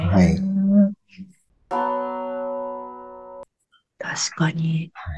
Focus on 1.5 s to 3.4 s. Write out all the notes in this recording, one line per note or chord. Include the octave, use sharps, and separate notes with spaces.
F#3 B3 A5